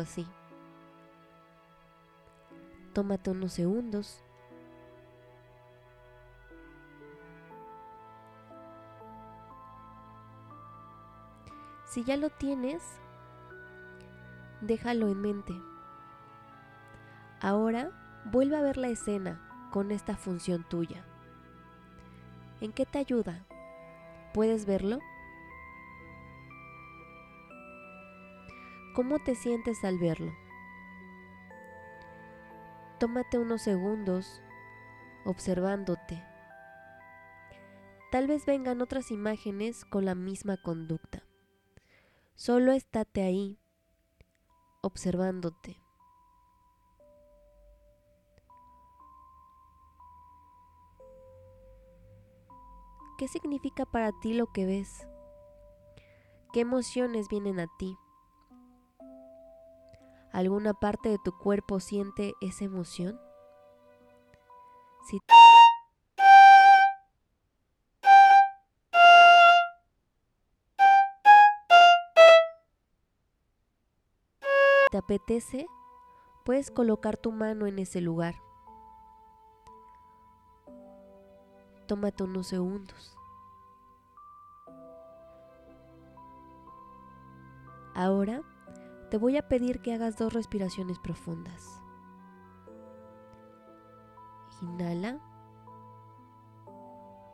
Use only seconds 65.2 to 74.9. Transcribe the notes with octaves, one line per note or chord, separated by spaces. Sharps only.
A#5
G5
G5
F5
G5
G#5
F5
E5
C#5